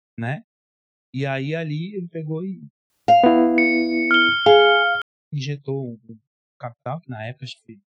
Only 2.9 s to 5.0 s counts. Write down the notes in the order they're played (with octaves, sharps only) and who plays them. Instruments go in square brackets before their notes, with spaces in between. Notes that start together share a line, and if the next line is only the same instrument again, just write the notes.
[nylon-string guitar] F5
[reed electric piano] B3 E4
[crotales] C#7
F6 G7
[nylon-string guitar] G#4 [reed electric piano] F5